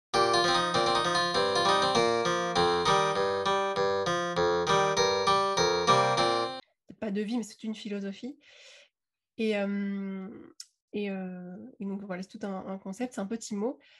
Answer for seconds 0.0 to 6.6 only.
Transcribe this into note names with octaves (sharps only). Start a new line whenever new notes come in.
A#2 G4
F4
F3 C4
D#4
A#2 C4
C4
D#4
F3
F4
G2 C4
F4
G3 D#4
C4
A#2 A#3
F3
F2 C4
D#3 G3 D#4
G2
G3
G2
F3
F2
D#3 G3
G2 A#4
G3 G4
F2 A#4
C3 G3 A#3
A#2 C4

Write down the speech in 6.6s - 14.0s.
pas de vie, mais c'est une philosophie. Et, et, donc voilà, c'est tout un, concept, c'est un petit mot.